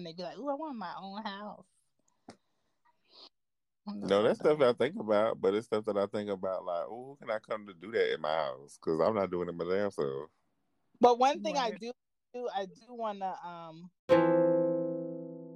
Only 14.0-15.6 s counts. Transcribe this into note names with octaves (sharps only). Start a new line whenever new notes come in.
E3 F3 C4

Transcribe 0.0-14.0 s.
they be like, "Oh, I want my own house." No, like, that's stuff that I think about, but it's stuff that I think about like, oh, who can I come to do that in my house? Because I'm not doing it my damn self. But one thing I do do, I do want to um